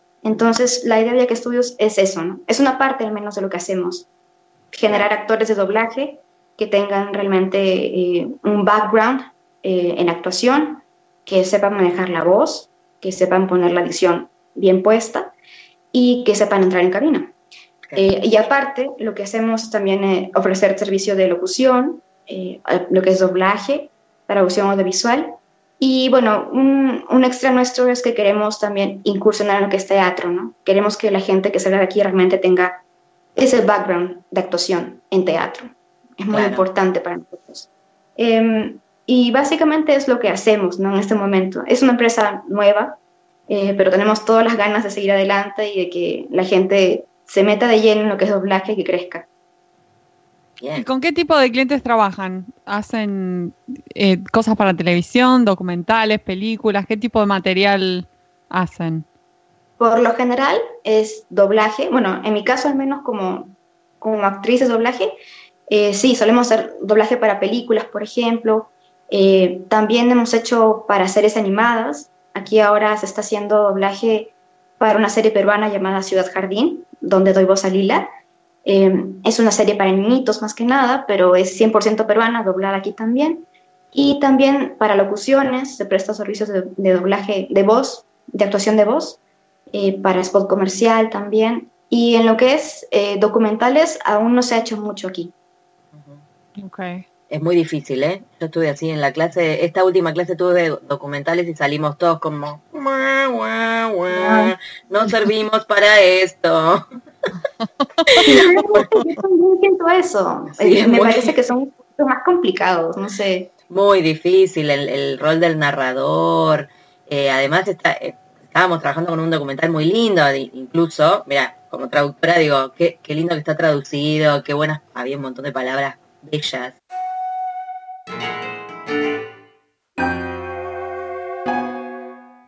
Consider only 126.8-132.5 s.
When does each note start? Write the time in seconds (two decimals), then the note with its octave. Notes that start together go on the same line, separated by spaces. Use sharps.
126.91 F#5
128.07 A#2 G#3 E5
128.20 G#3 E4 G#4 A#4 F5 F#5
128.42 C5
128.69 E4
128.86 A2 B3 D4 E4 D#5 A#5
129.01 D4 F4 G4 B4
129.98 F2 F#4 C5 F5 G5 G6 D#7
131.46 B3 G#5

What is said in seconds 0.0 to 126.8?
Entonces, la idea de que Estudios es eso, ¿no? Es una parte al menos de lo que hacemos. Generar actores de doblaje que tengan realmente eh, un background eh, en actuación, que sepan manejar la voz, que sepan poner la dicción bien puesta y que sepan entrar en cabina. Eh, y aparte, lo que hacemos también es ofrecer servicio de locución, lo que es doblaje, traducción audiovisual. Y bueno, un, un, extra nuestro es que queremos también incursionar en lo que es teatro, ¿no? Queremos que la gente que salga de aquí realmente tenga ese background de actuación en teatro. Es muy importante para nosotros. Em, y básicamente es lo que hacemos ¿no? en este momento. Es una empresa nueva, eh, pero tenemos todas las ganas de seguir adelante y de que la gente se meta de lleno en lo que es doblaje y que crezca. ¿Y con qué tipo de clientes trabajan? ¿Hacen eh, cosas para televisión, documentales, películas? ¿Qué tipo de material hacen? Por lo general es doblaje. Bueno, en mi caso al menos como, como actriz de doblaje, eh, sí, solemos hacer doblaje para películas, por ejemplo. Eh, también hemos hecho para series animadas. Aquí ahora se está haciendo doblaje para una serie peruana llamada Ciudad Jardín, donde doy voz a Lila. Eh, es una serie para niñitos más que nada, pero es 100% peruana, doblada aquí también. Y también para locuciones, se presta servicios de, doblaje de voz, de actuación de voz, para spot comercial también. Y en lo que es documentales, aún no se ha hecho mucho aquí. Okay. Es muy difícil, ¿eh? Yo estuve así en la clase, esta última clase tuve documentales y salimos todos como, no servimos para esto. Yo también siento eso. Eh, me parece que son un poquito más complicados, no sé. Muy difícil, el, el rol del narrador, Eh, además está, eh, estábamos trabajando con un documental muy lindo, incluso, mira, como traductora digo, qué, qué lindo que está traducido, qué buenas, había un montón de palabras bellas,